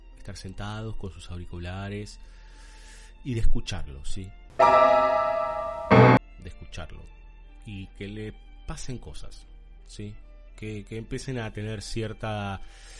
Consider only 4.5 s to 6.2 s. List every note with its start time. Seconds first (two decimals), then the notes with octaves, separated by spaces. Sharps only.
4.59 D#5 E5 G#5 A#5 D6 E6
5.91 B1 G2 B2 C4 A4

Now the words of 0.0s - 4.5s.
estar sentados con sus auriculares y de escucharlo, sí,